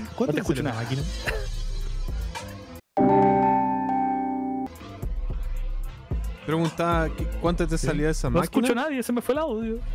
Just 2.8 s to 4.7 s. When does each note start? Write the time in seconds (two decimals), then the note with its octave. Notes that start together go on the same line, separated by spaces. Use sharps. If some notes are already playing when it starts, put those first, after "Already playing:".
2.97 D2 C3 G3 D4 G5
3.09 A5
3.22 G5
3.43 A5
3.89 G5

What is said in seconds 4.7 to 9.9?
Preguntaba ¿qué- cuánto te salía esa No máquina. escucho a nadie, se me fue el audio.